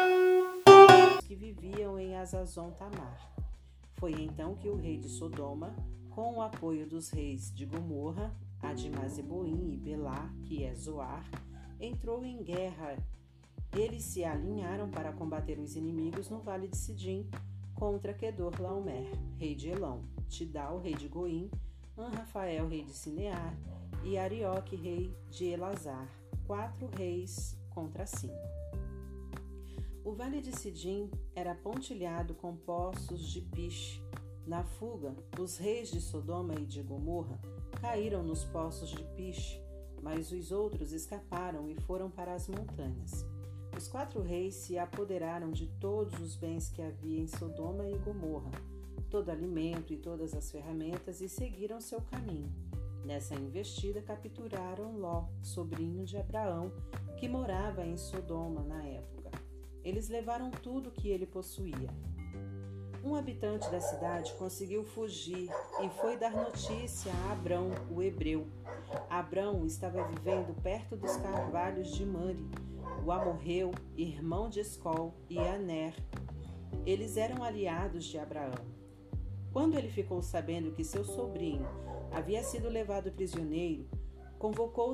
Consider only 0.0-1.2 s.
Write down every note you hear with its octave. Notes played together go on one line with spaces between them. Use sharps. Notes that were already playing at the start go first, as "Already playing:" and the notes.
Already playing: F#4
G4
F#4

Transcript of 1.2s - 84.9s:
que viviam em Azazon Tamar. Foi então que o rei de Sodoma, com o apoio dos reis de Gomorra, Admazeboim e Belá, que é Zoar, entrou em guerra eles se alinharam para combater os inimigos no vale de Sidim contra Kedor Laomer, rei de Elão, Tidal, rei de Goim, Anrafael, rei de Sinear, e Arioque, rei de Elazar, quatro reis contra cinco. O vale de Sidim era pontilhado com poços de piche. Na fuga, os reis de Sodoma e de Gomorra caíram nos poços de piche, mas os outros escaparam e foram para as montanhas. Os quatro reis se apoderaram de todos os bens que havia em Sodoma e Gomorra, todo alimento e todas as ferramentas, e seguiram seu caminho. Nessa investida, capturaram Ló, sobrinho de Abraão, que morava em Sodoma na época. Eles levaram tudo que ele possuía. Um habitante da cidade conseguiu fugir e foi dar notícia a Abrão, o hebreu. Abrão estava vivendo perto dos carvalhos de Mari o Amorreu, irmão de Escol, e Aner. Eles eram aliados de Abraão. Quando ele ficou sabendo que seu sobrinho havia sido levado prisioneiro, convocou